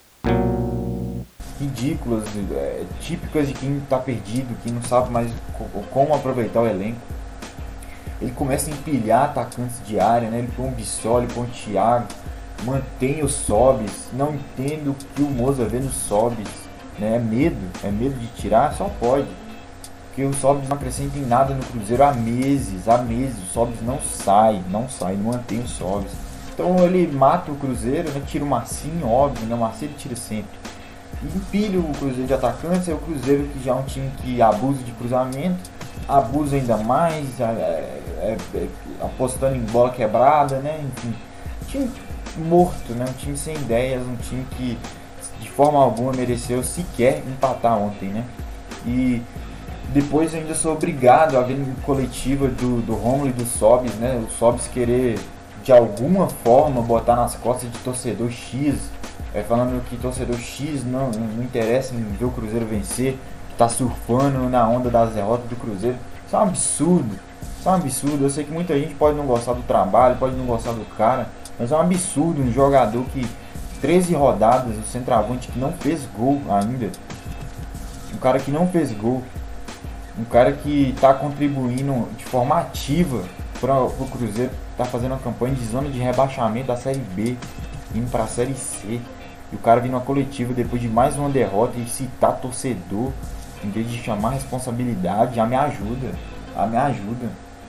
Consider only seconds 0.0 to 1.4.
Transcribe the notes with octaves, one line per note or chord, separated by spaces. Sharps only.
B1 A#2 F#3